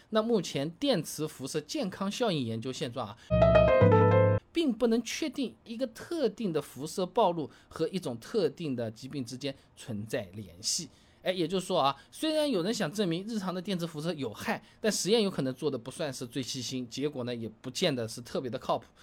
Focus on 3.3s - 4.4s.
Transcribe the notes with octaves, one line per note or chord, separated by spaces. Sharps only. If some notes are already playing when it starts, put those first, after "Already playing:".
Already playing: C2 A#2 F3 D#5
E5
D#5
C5
G#2 F3 A#3 D4 B4
A4
B4
C5